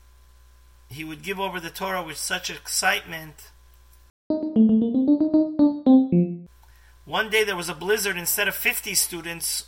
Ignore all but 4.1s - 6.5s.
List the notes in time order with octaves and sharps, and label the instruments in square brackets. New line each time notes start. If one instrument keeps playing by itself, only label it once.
[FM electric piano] D#4
D#4
A3
A3
A#3
C4
D4
D#4
D#4
D4
C4
F3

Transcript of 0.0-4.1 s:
he would give over the Torah with such excitement.